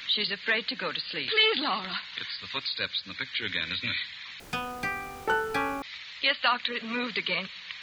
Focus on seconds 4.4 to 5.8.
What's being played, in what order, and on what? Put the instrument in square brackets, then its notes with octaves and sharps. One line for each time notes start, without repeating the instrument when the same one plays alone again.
[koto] B3
G4
[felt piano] A4 A5 F#6
[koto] C#4 G4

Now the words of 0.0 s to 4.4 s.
She's afraid to go to sleep. Please, Laura. It's the footsteps in the picture again, isn't it?